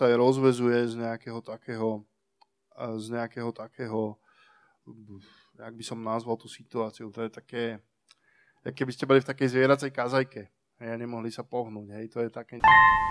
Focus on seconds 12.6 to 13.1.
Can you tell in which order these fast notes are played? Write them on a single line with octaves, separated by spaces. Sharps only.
A5 C6 A#6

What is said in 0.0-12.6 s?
aj rozvezuje z nejakého takého, z nejakého takého, jak by som nazval tú situáciu, to je také, jak keby ste boli v takej zvieracej kazajke a nemohli sa pohnúť, hej, to je také